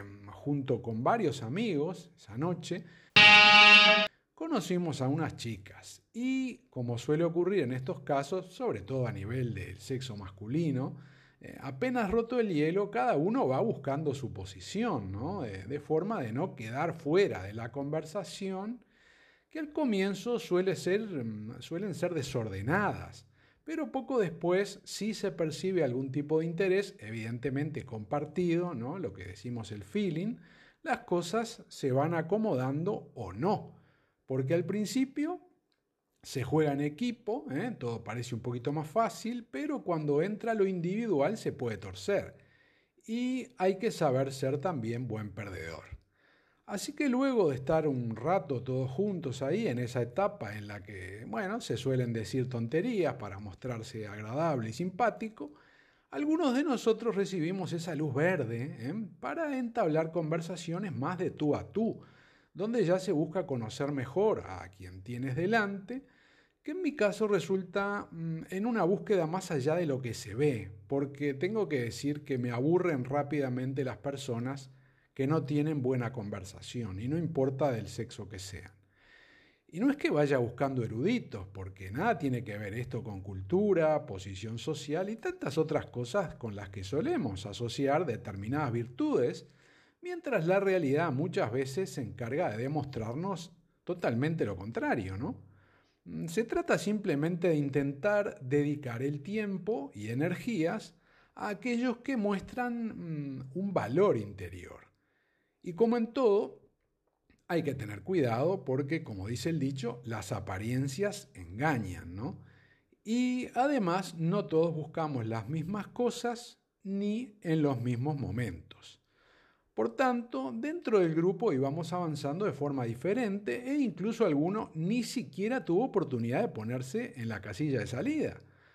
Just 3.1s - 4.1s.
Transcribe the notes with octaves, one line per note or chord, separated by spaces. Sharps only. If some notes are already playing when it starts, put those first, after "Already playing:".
G#3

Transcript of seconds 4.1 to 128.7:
conocimos a unas chicas y, como suele ocurrir en estos casos, sobre todo a nivel del sexo masculino, eh, apenas roto el hielo, cada uno va buscando su posición, ¿no? de, forma de no quedar fuera de la conversación, que al comienzo suele ser, mm, suelen ser desordenadas, pero poco después sí se percibe algún tipo de interés, evidentemente compartido, ¿no? lo que decimos el feeling, las cosas se van acomodando o no porque al principio se juega en equipo, ¿eh? todo parece un poquito más fácil, pero cuando entra lo individual se puede torcer. Y hay que saber ser también buen perdedor. Así que luego de estar un rato todos juntos ahí en esa etapa en la que, bueno, se suelen decir tonterías para mostrarse agradable y simpático, algunos de nosotros recibimos esa luz verde ¿eh? para entablar conversaciones más de tú a tú, donde ya se busca conocer mejor a quien tienes delante, que en mi caso resulta mm, en una búsqueda más allá de lo que se ve, porque tengo que decir que me aburren rápidamente las personas que no tienen buena conversación, y no importa del sexo que sean. Y no es que vaya buscando eruditos, porque nada tiene que ver esto con cultura, posición social y tantas otras cosas con las que solemos asociar determinadas virtudes mientras la realidad muchas veces se encarga de demostrarnos totalmente lo contrario, ¿no? Mm, se trata simplemente de intentar dedicar el tiempo y energías a aquellos que muestran mm, un valor interior. Y como en todo, hay que tener cuidado porque, como dice el dicho, las apariencias engañan, ¿no? Y además no todos buscamos las mismas cosas ni en los mismos momentos. Por tanto, dentro del grupo íbamos avanzando de forma diferente e incluso alguno ni siquiera tuvo oportunidad de ponerse en la casilla de salida.